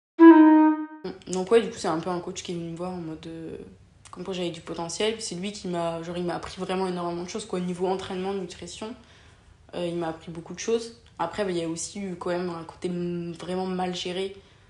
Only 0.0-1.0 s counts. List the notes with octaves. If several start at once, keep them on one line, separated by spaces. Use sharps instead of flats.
E4
D#4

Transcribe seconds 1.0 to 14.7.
Mm. Donc, ouais, du coup, c'est un peu un coach qui est venu me voir en mode. euh, comme quoi j'avais du potentiel. Puis c'est lui qui m'a. Genre, il m'a appris vraiment énormément de choses, quoi. Au niveau entraînement, nutrition, euh, il m'a appris beaucoup de choses. Après, bah, il y a aussi eu quand même un côté vraiment mal géré,